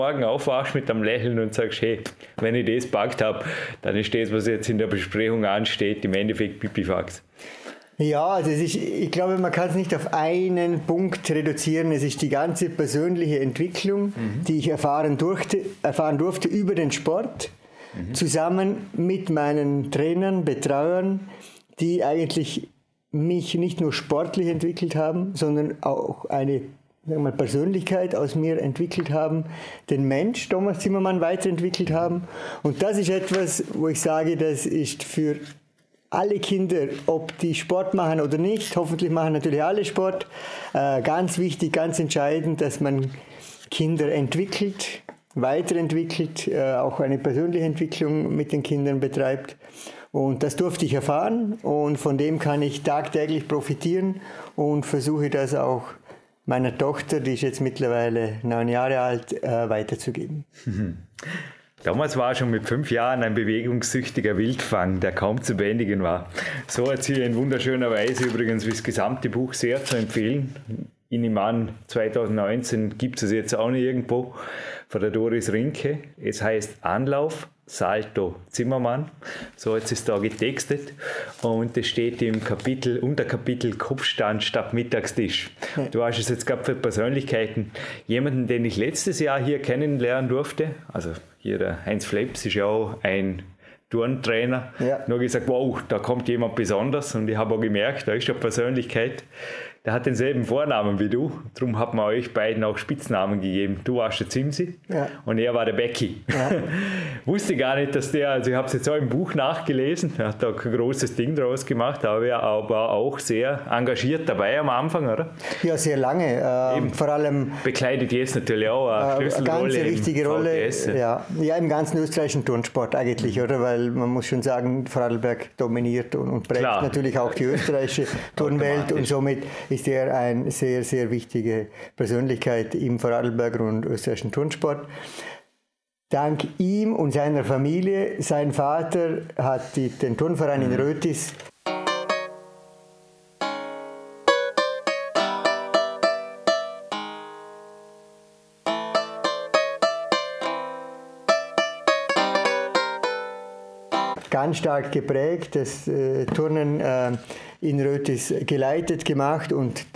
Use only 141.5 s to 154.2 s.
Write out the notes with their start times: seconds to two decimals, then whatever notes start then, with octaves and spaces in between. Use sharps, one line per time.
141.66 D#3 F#3
141.87 C5 D5
142.09 C#5 D#5
143.41 D#3 G#3 C#4
144.28 B4 C#5
144.57 C5 D5
144.87 C#5 D#5
145.15 D#3 G3 B3 D5 E5
145.45 D5 E5
145.74 D5 E5
146.03 D5 E5
146.47 D5 E5
146.92 D#3 G#3
148.66 E3 A3
148.95 D5 E5
149.24 C5 D5
149.54 C#5 D#5
149.82 D5 E5
150.12 C5 D5
150.41 E3 G3 C4
151.29 D5 E5
151.58 D5 E5
151.88 C#5 D#5
152.09 C#5
152.16 G3 C4 D#4 C5 D5
152.35 D5
152.45 B4 C#5
152.75 A#4 C5
153.03 A4 B4
153.92 E3 G3 C4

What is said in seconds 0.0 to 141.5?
Morgen aufwachst mit einem Lächeln und sagst, hey, wenn ich das packt habe, dann ist das, was jetzt in der Besprechung ansteht, im Endeffekt Pipifax. Ja, also ist, ich glaube, man kann es nicht auf einen Punkt reduzieren. Es ist die ganze persönliche Entwicklung, mhm. die ich erfahren durfte, erfahren durfte über den Sport, mhm. zusammen mit meinen Trainern, Betreuern, die eigentlich mich nicht nur sportlich entwickelt haben, sondern auch eine mal, Persönlichkeit aus mir entwickelt haben, den Mensch Thomas Zimmermann weiterentwickelt haben. Und das ist etwas, wo ich sage, das ist für alle Kinder, ob die Sport machen oder nicht, hoffentlich machen natürlich alle Sport, äh, ganz wichtig, ganz entscheidend, dass man Kinder entwickelt, weiterentwickelt, äh, auch eine persönliche Entwicklung mit den Kindern betreibt. Und das durfte ich erfahren und von dem kann ich tagtäglich profitieren und versuche das auch meiner Tochter, die ist jetzt mittlerweile neun Jahre alt, äh, weiterzugeben. Damals war er schon mit fünf Jahren ein bewegungssüchtiger Wildfang, der kaum zu bändigen war. So sie in wunderschöner Weise übrigens wie das gesamte Buch sehr zu empfehlen. In Iman 2019 gibt es jetzt auch nicht irgendwo von der Doris Rinke. Es heißt Anlauf, Salto Zimmermann. So hat es da getextet. Und es steht im Kapitel, Unterkapitel Kopfstand statt Mittagstisch. Du hast es jetzt gerade für Persönlichkeiten. Jemanden, den ich letztes Jahr hier kennenlernen durfte, also hier der Heinz Fleps ist ja auch ein Turntrainer. Ja. Nur gesagt, wow, da kommt jemand besonders. Und ich habe auch gemerkt, da ist eine Persönlichkeit, der hat denselben Vornamen wie du. Darum hat man euch beiden auch Spitznamen gegeben. Du warst der Zimsi ja. und er war der Becky. Ja. Wusste gar nicht, dass der, also ich habe es jetzt auch im Buch nachgelesen, er hat da ein großes Ding draus gemacht, aber er war auch sehr engagiert dabei am Anfang, oder? Ja, sehr lange. Ähm, vor allem. Bekleidet jetzt natürlich auch eine äh, Ganz wichtige Rolle. Ja. ja, im ganzen österreichischen Turnsport eigentlich, mhm. oder? Weil man muss schon sagen, Vorarlberg dominiert und, und prägt Klar. natürlich auch die österreichische Turnwelt und somit ist er eine sehr, sehr wichtige Persönlichkeit im Vorarlberger und österreichischen Turnsport. Dank ihm und seiner Familie, sein Vater hat die, den Turnverein in mhm. Rötis